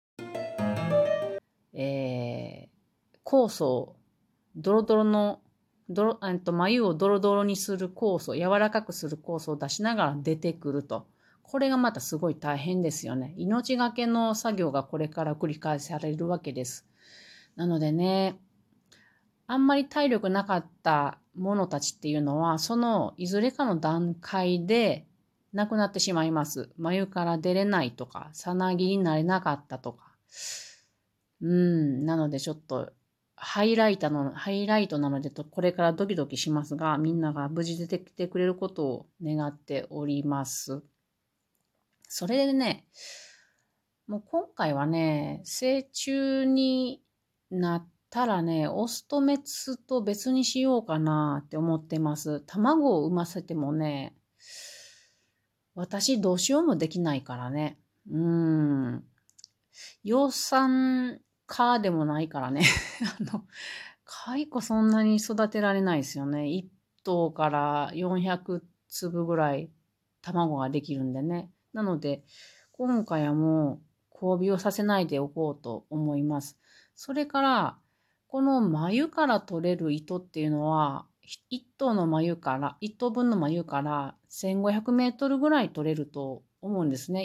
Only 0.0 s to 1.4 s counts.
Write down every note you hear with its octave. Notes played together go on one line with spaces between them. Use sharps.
F4
E5
G#2
E3
D5
D#5
G4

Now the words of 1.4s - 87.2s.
えー、酵素、ドロドロの、ドロ、えっと、眉をドロドロにする酵素、柔らかくする酵素を出しながら出てくると。これがまたすごい大変ですよね。命がけの作業がこれから繰り返されるわけです。なのでね、あんまり体力なかった者たちっていうのは、そのいずれかの段階で亡くなってしまいます。眉から出れないとか、さなぎになれなかったとか。うん、なのでちょっとハイライトの、ハイライトなのでと、これからドキドキしますが、みんなが無事出てきてくれることを願っております。それでね、もう今回はね、成虫になったらね、オスとメスと別にしようかなって思ってます。卵を産ませてもね、私どうしようもできないからね。うーん。養蚕家でもないからね。あの、蚕そんなに育てられないですよね。1 頭から400粒ぐらい 卵ができるんでね。なので、今回はもう交尾をさせないでおこうと思います。それから、この眉から取れる糸っていうのは、1頭の眉から、1頭分の眉から1500メートルぐらい取れると思うんですね。